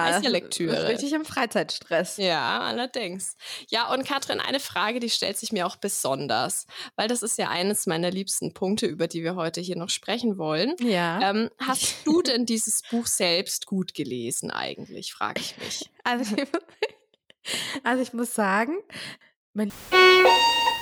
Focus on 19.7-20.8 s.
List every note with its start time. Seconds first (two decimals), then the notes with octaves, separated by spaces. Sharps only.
19.93 F#4
20.27 A#5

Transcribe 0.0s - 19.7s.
heiße Lektüre. Richtig im Freizeitstress. Ja, allerdings. Ja, und Katrin, eine Frage, die stellt sich mir auch besonders, weil das ist ja eines meiner liebsten Punkte, über die wir heute hier noch sprechen wollen. Ja. Ähm, hast du denn dieses Buch selbst gut gelesen eigentlich, frage ich mich. Also also ich muss sagen, man